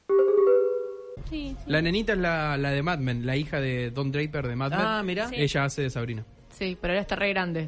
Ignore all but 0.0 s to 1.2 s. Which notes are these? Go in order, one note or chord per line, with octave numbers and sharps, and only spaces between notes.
G4
C5
G#4
G4
B4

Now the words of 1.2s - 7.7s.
sí, sí. La nenita es la, la de Mad Men, la hija de Don Draper de Mad Men. Ah, mirá. Sí. Ella hace de Sabrina. Sí, pero ahora está re grande.